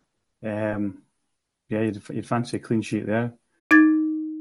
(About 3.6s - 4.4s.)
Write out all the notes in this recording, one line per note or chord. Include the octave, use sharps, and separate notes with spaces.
D#4 G#6 A6